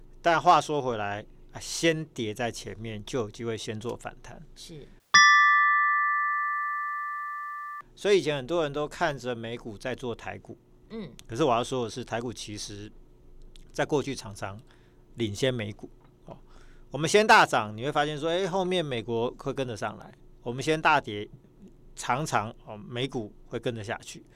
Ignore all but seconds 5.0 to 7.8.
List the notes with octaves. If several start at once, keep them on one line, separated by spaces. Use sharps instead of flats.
D6 A6 B6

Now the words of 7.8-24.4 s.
所以以前很多人都看着美股在做台股。嗯，可是我要说的是，台股其实在过去常常领先美股哦。我们先大涨，你会发现说，哎，后面美国会跟得上来。我们先大跌，常常哦，美股会跟得下去。